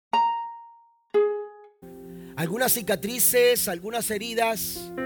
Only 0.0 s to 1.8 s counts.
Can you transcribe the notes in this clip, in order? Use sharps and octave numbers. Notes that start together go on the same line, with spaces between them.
A#5
G#4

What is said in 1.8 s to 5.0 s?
Algunas cicatrices, algunas heridas